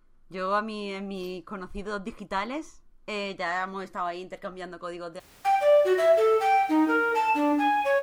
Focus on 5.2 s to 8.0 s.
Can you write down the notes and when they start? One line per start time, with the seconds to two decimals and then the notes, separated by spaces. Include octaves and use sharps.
5.45 G5
5.61 D5
5.85 F#4
5.98 E5
6.17 A4
6.41 G5
6.69 D#4
6.88 A#4
7.15 A5
7.35 D4
7.58 G#5
7.85 C#5